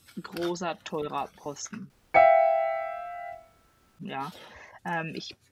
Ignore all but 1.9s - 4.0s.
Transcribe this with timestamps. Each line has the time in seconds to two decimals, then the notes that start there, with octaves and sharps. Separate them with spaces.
2.14 E5 F5 G5 C#7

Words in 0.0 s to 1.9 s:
großer, teurer Posten.